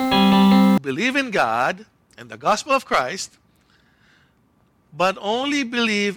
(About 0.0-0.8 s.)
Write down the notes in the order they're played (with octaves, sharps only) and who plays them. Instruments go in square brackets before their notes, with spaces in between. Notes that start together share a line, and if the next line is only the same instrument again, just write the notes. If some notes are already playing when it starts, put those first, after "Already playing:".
Already playing: [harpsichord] C4
G3 G#5
G3 A5
C4